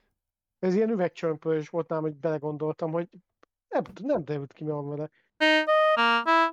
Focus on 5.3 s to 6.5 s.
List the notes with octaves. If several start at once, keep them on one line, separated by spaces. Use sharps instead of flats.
D#4
D#5
A#3
E4